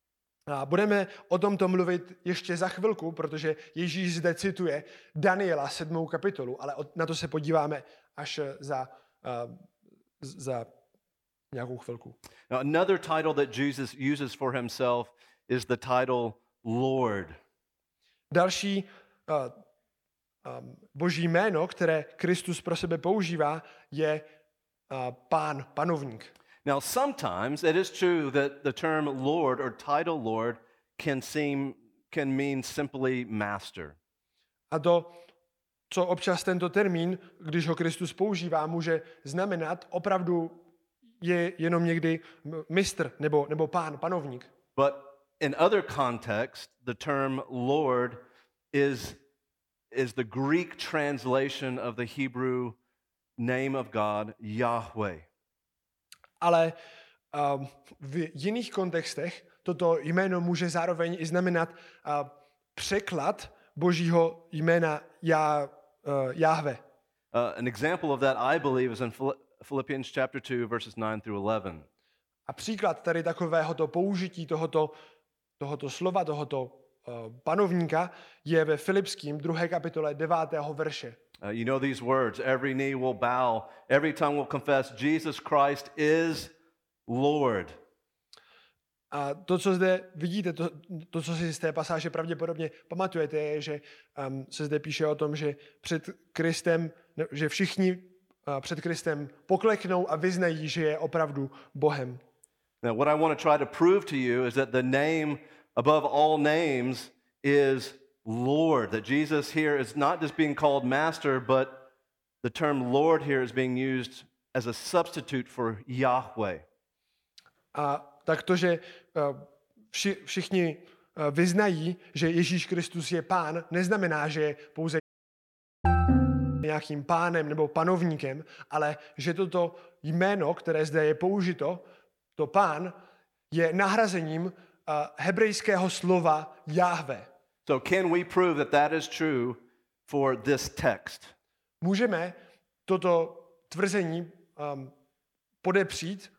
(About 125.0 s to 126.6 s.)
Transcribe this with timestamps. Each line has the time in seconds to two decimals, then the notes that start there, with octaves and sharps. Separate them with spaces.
125.84 E2 F3 G5 E6
126.08 D3 B3 C4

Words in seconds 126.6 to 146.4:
nějakým pánem nebo panovníkem, ale že toto jméno, které zde je použito, to pán, je nahrazením uh, hebrejského slova Jahve. So, can we prove that that is true for this text? Můžeme toto tvrzení um, podepřít